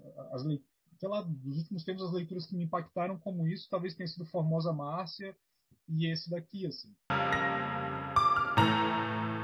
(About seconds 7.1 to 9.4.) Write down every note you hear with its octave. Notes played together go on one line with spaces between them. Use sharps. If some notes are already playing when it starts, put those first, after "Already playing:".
Already playing: F2 C#3 G3 A#3 F6
A#6
D6
F6
A2 E3 A3 A#5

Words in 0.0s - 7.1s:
as sei lá, dos últimos tempos, as leituras que me impactaram como isso, talvez tenha sido Formosa Márcia e esse daqui, assim.